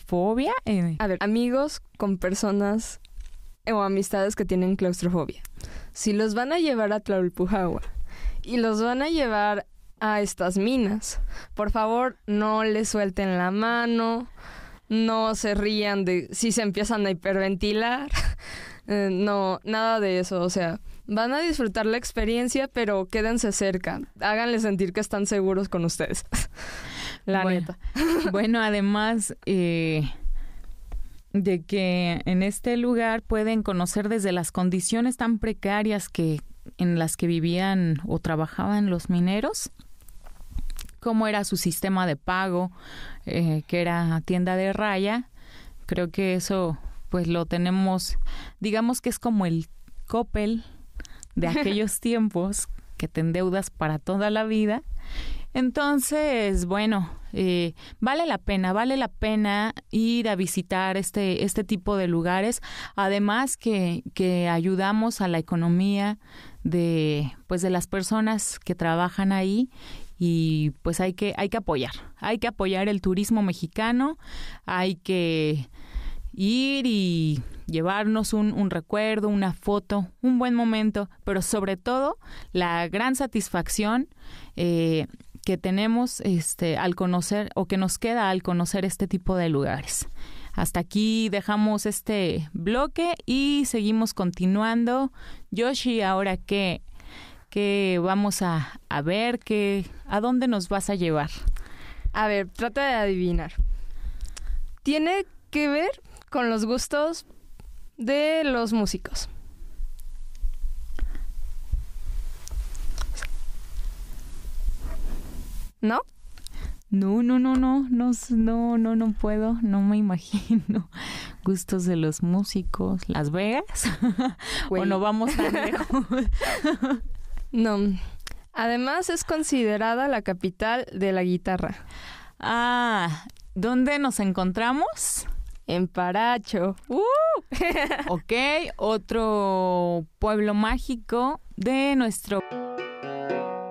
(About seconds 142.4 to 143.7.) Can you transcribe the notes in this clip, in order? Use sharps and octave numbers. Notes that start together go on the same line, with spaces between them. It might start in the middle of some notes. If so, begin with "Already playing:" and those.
Already playing: F#4 A4 D5
B3
F#4 A4 D5
C#3
F#3 B3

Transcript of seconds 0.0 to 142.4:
fobia. Eh, A ver, amigos con personas o amistades que tienen claustrofobia. Si los van a llevar a Tlaulpujagua y los van a llevar a estas minas. Por favor, no le suelten la mano, no se rían de si se empiezan a hiperventilar. Eh, no, nada de eso, o sea, van a disfrutar la experiencia, pero quédense cerca, háganle sentir que están seguros con ustedes. la neta. bueno, además eh, de que en este lugar pueden conocer desde las condiciones tan precarias que en las que vivían o trabajaban los mineros, cómo era su sistema de pago, eh, que era tienda de raya. Creo que eso pues lo tenemos, digamos que es como el Coppel de aquellos tiempos que te endeudas para toda la vida. Entonces, bueno, eh, vale la pena, vale la pena ir a visitar este, este tipo de lugares. Además que, que ayudamos a la economía de, pues, de las personas que trabajan ahí y pues hay que, hay que apoyar, hay que apoyar el turismo mexicano, hay que ir y llevarnos un, un, recuerdo, una foto, un buen momento, pero sobre todo la gran satisfacción eh, que tenemos este, al conocer o que nos queda al conocer este tipo de lugares. Hasta aquí dejamos este bloque y seguimos continuando. Yoshi, ahora qué, qué vamos a, a ver, qué, a dónde nos vas a llevar. A ver, trata de adivinar. Tiene que ver con los gustos de los músicos. ¿No? No, no, no, no, no, no, no, no puedo, no me imagino. Gustos de los músicos, Las Vegas. o no vamos a lejos. no. Además es considerada la capital de la guitarra. Ah, ¿dónde nos encontramos? En Paracho. ¡Uh! ok, otro pueblo mágico de nuestro